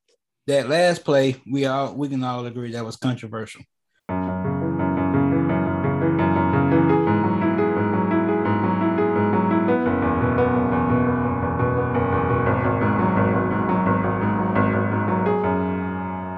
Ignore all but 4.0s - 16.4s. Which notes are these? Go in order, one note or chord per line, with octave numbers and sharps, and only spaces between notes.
F#2
F#2
C#3
E3
F#2
F#2
C#3
E3
F#2
F#2
C#3
E3
F#2
F#2
C#3
E3
G#4
G#2
F#3
E4
G#4
G#2
F#3
E4
G#4
G#2
F#3
E4
G#4
G#2
F#3
E4
B3
F#1
E2
B2
B3
F#1
E2
B2
B3
F#1
E2
B2
B3
F#1
E2
B2
G#1
G#1
G#2
F#3
G#1
G#1
G#2
F#3
G#1
G#1
G#2
F#3
G#1
G#1
G#2
F#3
G#4
F#2